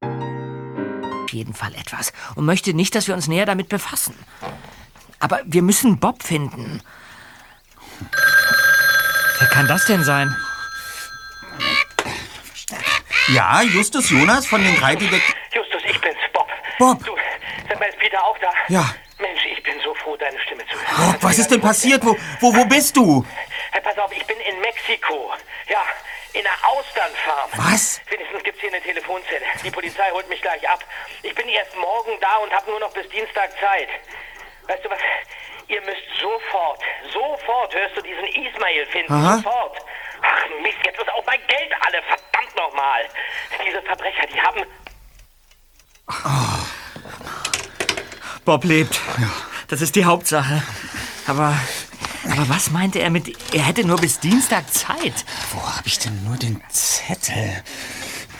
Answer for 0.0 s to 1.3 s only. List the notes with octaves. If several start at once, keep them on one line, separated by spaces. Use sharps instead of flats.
C2 C3 G3 A#3 G#5
A#5
G#2 G3 C4
A#5
C6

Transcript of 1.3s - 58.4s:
jeden Fall etwas und möchte nicht, dass wir uns näher damit befassen. Aber wir müssen Bob finden. Wer kann das denn sein? Ja, Justus Jonas von den drei Detektiven. Justus, ich bin's, Bob. Bob. Du, sag mal, ist Peter auch da? Ja. Mensch, ich bin so froh, deine Stimme zu hören. Bob, was ist denn passiert? Wo, wo, wo bist du? Hey, pass auf, ich bin in Mexiko. Ja, in einer Austernfarm. Was? Wenigstens gibt's hier eine Telefonzelle. Die Polizei holt mich gleich ab. Ich bin erst morgen da und habe nur noch bis Dienstag Zeit. Weißt du was? Ihr müsst sofort, sofort, hörst du, diesen Ismail finden. Aha. Sofort. Ach Mist, jetzt ist auch mein Geld alle. Verdammt nochmal. Diese Verbrecher, die haben... Bob lebt. Das ist die Hauptsache. Aber, aber was meinte er mit, er hätte nur bis Dienstag Zeit? Wo habe ich denn nur den Zettel?